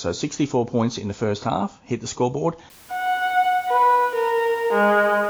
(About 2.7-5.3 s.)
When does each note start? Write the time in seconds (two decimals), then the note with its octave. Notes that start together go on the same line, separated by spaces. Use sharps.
2.93 F#5
3.69 B4
4.15 A#4
4.73 G#3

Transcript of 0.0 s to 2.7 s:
So 64 points in the first half, hit the scoreboard.